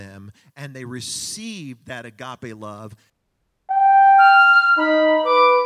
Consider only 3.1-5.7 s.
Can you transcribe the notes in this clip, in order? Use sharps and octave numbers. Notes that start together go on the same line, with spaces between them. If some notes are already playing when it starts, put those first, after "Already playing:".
G5
F6
D#4 B5
B4 D6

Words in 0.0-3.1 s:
them, and they received that agape love.